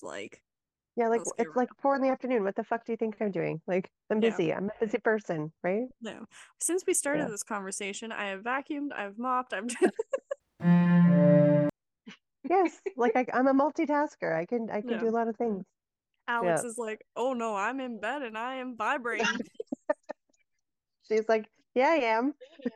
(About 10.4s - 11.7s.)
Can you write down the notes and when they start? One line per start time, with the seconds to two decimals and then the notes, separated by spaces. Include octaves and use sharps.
10.62 F3
11.06 D3